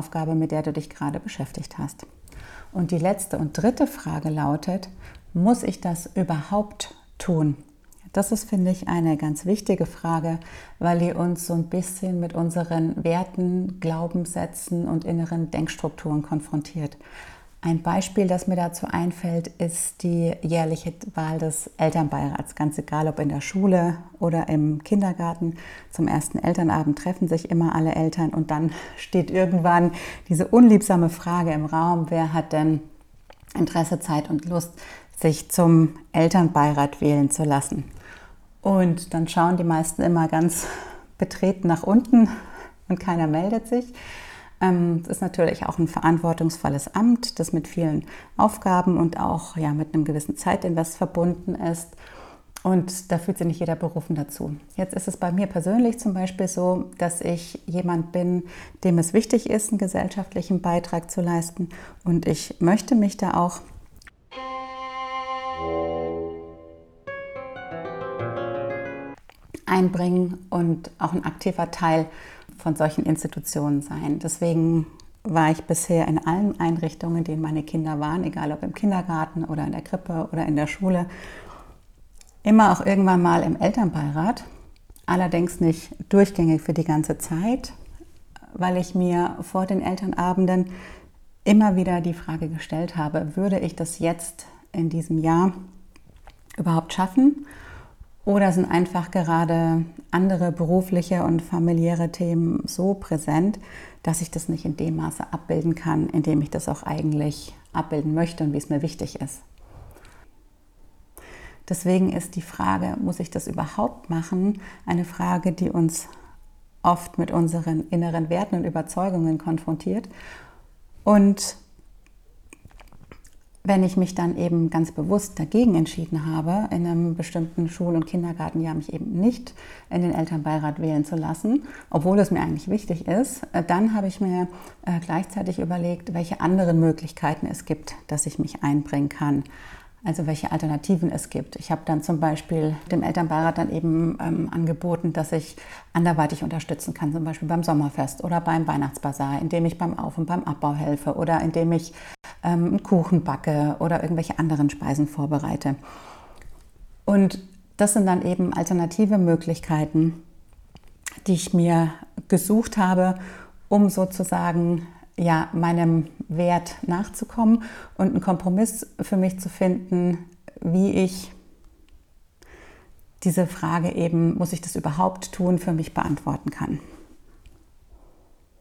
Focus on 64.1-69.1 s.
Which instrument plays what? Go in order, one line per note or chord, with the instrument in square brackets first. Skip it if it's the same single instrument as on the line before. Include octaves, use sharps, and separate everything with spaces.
[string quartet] C4
[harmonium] E2
[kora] C#5
C4
F#5
E3
G4
C4
A#2
C#4
C#3
G#4
B4